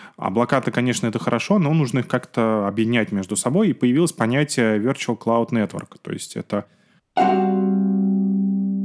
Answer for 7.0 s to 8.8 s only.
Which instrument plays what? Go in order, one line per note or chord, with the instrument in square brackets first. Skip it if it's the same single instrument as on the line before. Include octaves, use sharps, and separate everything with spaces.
[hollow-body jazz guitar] G3 C4 F#4 F5 F#5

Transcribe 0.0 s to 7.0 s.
облака-то, конечно, это хорошо, но нужно их как-то объединять между собой, и появилось понятие Virtual Cloud Network. То есть это